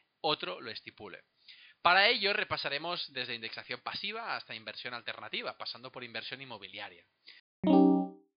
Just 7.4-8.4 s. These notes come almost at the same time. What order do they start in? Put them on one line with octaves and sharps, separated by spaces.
F#3 D#4 C#4 G4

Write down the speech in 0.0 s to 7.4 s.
otro lo estipule. Para ello repasaremos desde indexación pasiva hasta inversión alternativa, pasando por inversión inmobiliaria.